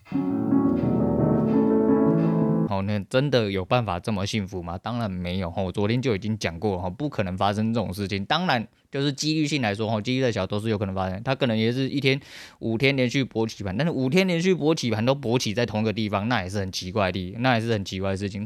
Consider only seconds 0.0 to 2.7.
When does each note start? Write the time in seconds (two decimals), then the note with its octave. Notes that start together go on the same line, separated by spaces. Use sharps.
0.12 F#3 C#4
0.29 A2
0.47 F#3 C#4
0.65 E2
0.82 C3 D#3 F#3 A3
1.00 E2
1.17 C3 D#3 F#3 A3
1.35 A3
1.53 C#4 E4 A4
1.70 A3
1.88 C#4 E4 A4
2.06 E3
2.23 A3 C4 E4
2.42 E3